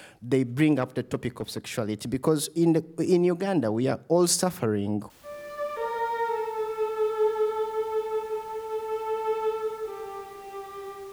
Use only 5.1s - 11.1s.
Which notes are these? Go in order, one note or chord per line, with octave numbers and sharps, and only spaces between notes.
D5
A#4
A4
A4
G4
G4